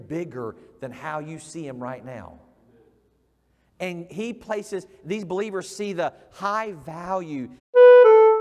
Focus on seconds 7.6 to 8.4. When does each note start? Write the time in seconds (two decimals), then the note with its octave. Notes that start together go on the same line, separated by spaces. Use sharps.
7.76 B4
8.04 A4